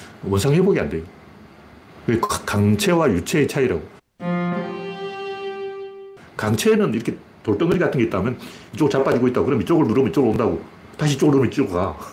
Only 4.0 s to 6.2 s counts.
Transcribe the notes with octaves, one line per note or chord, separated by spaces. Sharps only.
F3
G4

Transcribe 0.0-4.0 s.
원상 회복이 안 돼요. 강체와 유체의 차이라고.